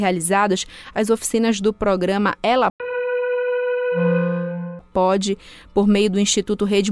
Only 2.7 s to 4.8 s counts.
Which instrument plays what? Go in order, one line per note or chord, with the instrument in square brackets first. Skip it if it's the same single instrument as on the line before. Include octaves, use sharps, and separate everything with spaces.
[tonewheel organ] B4
[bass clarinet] F3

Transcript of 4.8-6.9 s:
Pode, por meio do Instituto Rede